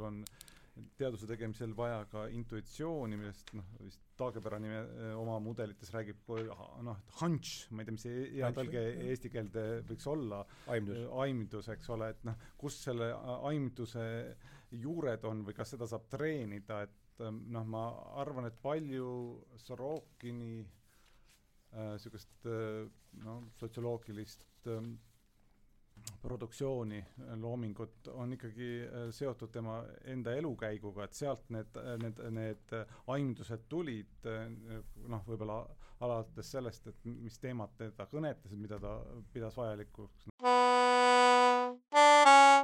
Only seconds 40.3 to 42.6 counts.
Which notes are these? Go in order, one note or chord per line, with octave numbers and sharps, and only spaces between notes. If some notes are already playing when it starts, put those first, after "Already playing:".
B3
D4
C#4